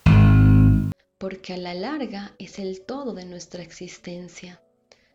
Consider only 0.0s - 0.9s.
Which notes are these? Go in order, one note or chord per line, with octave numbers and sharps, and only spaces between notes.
G#1